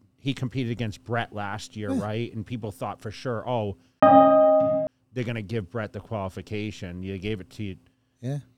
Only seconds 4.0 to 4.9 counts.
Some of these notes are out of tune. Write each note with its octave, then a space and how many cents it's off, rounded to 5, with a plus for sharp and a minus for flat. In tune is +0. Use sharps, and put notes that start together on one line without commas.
C#4 -25 D#5 +0 G5 +35